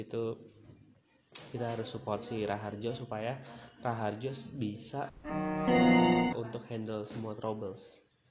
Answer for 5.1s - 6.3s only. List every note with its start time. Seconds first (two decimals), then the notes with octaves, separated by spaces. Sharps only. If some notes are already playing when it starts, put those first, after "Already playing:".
5.25 D#3 F#3
5.68 F#2 A#2 F3 B3 F#5 A#5 C7